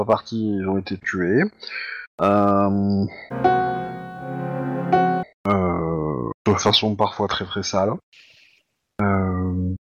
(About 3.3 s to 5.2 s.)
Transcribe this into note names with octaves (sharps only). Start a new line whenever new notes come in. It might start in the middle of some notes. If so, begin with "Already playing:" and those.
Already playing: C#2 C3 F3 A#3
F#4
C#2 C#3 F3 C4
F#4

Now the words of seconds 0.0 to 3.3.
pas partis et ont été tués. Euh,